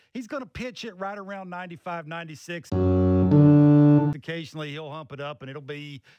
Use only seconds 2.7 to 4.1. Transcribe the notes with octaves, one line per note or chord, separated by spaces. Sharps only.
F#2
D3